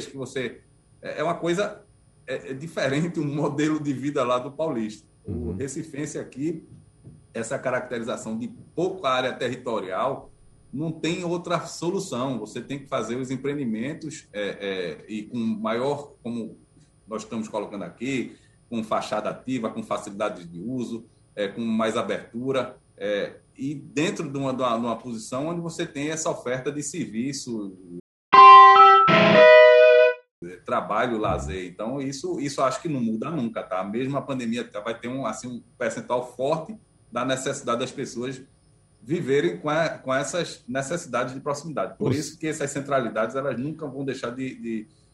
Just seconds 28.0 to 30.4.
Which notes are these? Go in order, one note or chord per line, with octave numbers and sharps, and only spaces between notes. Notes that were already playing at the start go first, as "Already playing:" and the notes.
G4 C6
E6
F3 G#3 E4
B4 D#5